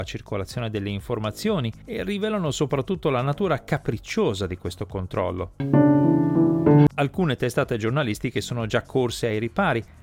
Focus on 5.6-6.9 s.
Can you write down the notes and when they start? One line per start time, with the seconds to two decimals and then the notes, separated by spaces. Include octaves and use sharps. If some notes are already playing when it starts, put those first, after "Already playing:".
Already playing: C#3
5.73 C#3 D4
6.04 E3
6.35 E3
6.66 D3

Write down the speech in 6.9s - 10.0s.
Alcune testate giornalistiche sono già corse ai ripari,